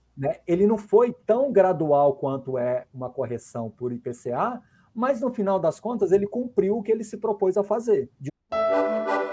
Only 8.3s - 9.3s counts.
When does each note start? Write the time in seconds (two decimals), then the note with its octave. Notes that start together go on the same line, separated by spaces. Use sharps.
8.52 A3 E5
8.69 D4 G4 B4
8.88 A3
9.06 D4 G4 B4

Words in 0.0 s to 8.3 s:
Né? Ele não foi tão gradual quanto é uma correção por IPCA, mas no final das contas ele cumpriu o que ele se propôs a fazer, de